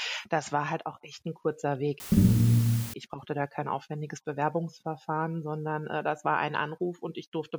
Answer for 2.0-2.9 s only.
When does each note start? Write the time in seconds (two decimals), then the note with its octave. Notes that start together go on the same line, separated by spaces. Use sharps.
2.12 G3
2.17 G2
2.22 A#2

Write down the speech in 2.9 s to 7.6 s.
Ich brauchte da kein aufwendiges Bewerbungsverfahren, sondern äh, das war ein Anruf und ich durfte